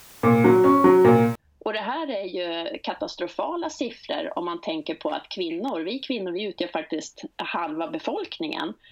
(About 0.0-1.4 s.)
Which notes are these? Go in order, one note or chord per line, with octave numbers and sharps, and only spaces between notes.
A#2
F#3
C#4
F#3
A#2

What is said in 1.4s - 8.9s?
Och det här är ju katastrofala siffror om man tänker på att kvinnor, vi kvinnor vi utgör faktiskt halva befolkningen.